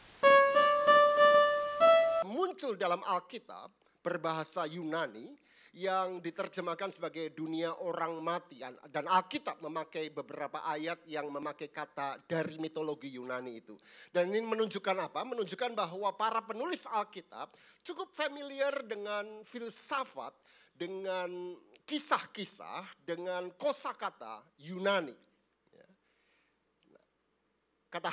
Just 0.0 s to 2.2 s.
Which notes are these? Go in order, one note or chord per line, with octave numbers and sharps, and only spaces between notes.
C#5
D5
D5
D5
E5